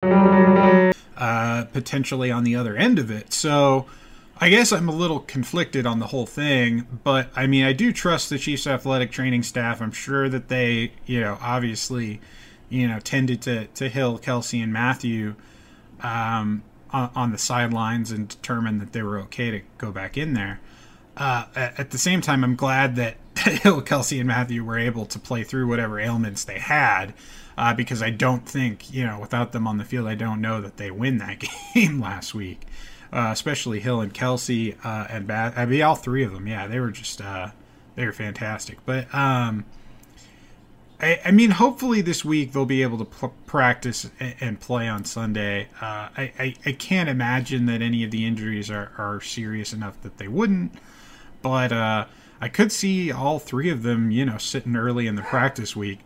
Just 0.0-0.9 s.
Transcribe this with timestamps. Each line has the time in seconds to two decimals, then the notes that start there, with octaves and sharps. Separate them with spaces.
0.03 F#3
0.11 G3
0.19 F#3
0.25 G3
0.32 F#3
0.41 G3
0.47 F#3
0.56 G3
0.63 F#3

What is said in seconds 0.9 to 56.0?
uh, potentially on the other end of it. So I guess I'm a little conflicted on the whole thing, but I mean, I do trust the Chiefs athletic training staff. I'm sure that they, you know, obviously, you know, tended to, to Hill, kelce and mathieu um, on, on, the sidelines and determined that they were okay to go back in there. Uh, at, at the same time, I'm glad that Hill, Kelce, and Mathieu were able to play through whatever ailments they had. Uh, because I don't think, you know, without them on the field, I don't know that they win that game last week. Uh, especially Hill and Kelce uh, and Bath. I mean, all three of them. Yeah, they were just uh, they were fantastic. But um, I, I, mean, hopefully this week they'll be able to p- practice and, and, play on Sunday. Uh, I, I, I can't imagine that any of the injuries are, are serious enough that they wouldn't. But uh, I could see all three of them, you know, sitting early in the practice week